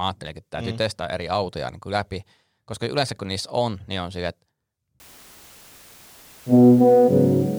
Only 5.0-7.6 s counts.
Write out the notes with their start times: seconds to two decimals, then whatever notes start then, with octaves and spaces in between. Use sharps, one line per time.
6.49 B2
6.79 B3
7.09 G#2 C#3 F#3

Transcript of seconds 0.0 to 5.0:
Mä ajattelin, että täytyy mm. testaa eri autoja niin kuin läpi, koska yleensä kun niissä on, niin on sille, että